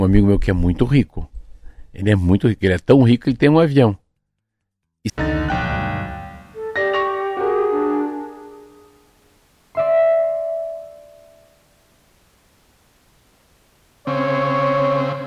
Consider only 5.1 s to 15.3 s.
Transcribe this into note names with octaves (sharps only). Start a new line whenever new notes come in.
F1 C#2 D3 D#3 D#4 A6
D1 B1 F3 G5 F#6
D2 G2
A4
G4 D5 A#6
C#6 A#6 F7
F#4 G#4 A#4
D4
D5 E5 C6
C#3 C4 C#5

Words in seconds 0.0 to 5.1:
amigo meu que é muito rico. Ele é muito rico. Ele é tão rico que ele tem um avião. E